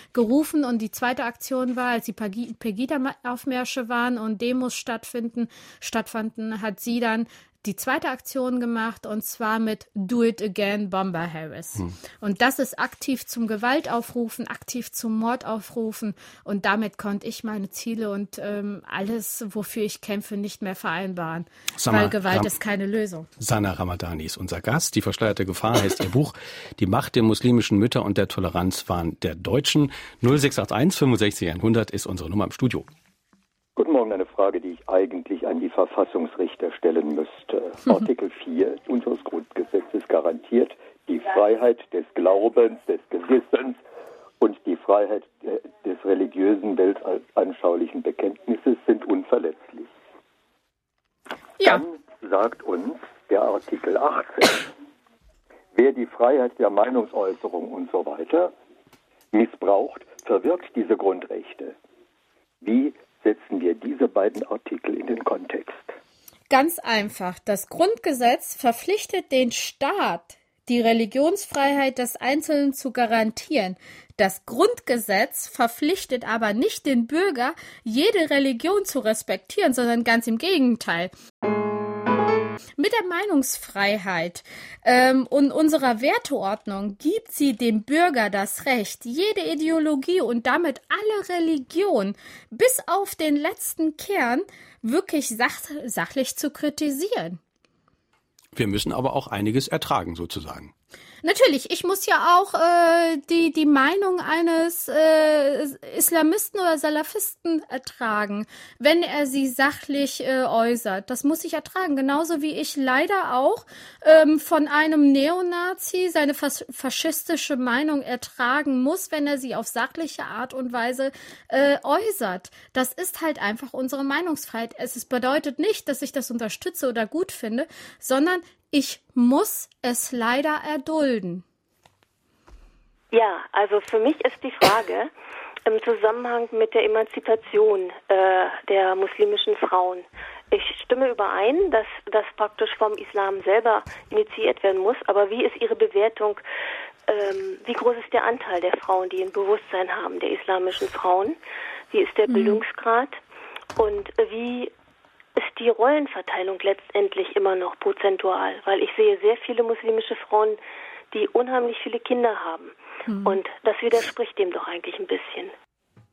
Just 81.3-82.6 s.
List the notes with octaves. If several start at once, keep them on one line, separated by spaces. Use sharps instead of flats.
A2 G#3
A2 G#3 B4
G#4
A4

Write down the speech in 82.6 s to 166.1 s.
Mit der Meinungsfreiheit ähm, und unserer Werteordnung gibt sie dem Bürger das Recht, jede Ideologie und damit alle Religionen bis auf den letzten Kern wirklich sach sachlich zu kritisieren. Wir müssen aber auch einiges ertragen, sozusagen. Natürlich, ich muss ja auch äh, die, die Meinung eines äh, Islamisten oder Salafisten ertragen, wenn er sie sachlich äh, äußert. Das muss ich ertragen. Genauso wie ich leider auch ähm, von einem Neonazi seine fas faschistische Meinung ertragen muss, wenn er sie auf sachliche Art und Weise äh, äußert. Das ist halt einfach unsere Meinungsfreiheit. Es bedeutet nicht, dass ich das unterstütze oder gut finde, sondern ich muss es leider erdulden. Ja, also für mich ist die Frage im Zusammenhang mit der Emanzipation äh, der muslimischen Frauen. Ich stimme überein, dass das praktisch vom Islam selber initiiert werden muss, aber wie ist Ihre Bewertung? Ähm, wie groß ist der Anteil der Frauen, die ein Bewusstsein haben, der islamischen Frauen? Wie ist der mhm. Bildungsgrad? Und wie ist die Rollenverteilung letztendlich immer noch prozentual, weil ich sehe sehr viele muslimische Frauen, die unheimlich viele Kinder haben. Mhm. Und das widerspricht dem doch eigentlich ein bisschen.